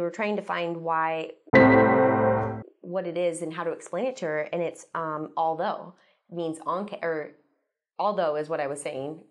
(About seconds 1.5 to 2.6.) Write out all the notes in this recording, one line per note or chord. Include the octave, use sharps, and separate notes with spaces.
C2 A2 C4 B6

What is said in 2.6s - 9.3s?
what it is, and how to explain it to her. And it's um, although it means aunque or although is what I was saying.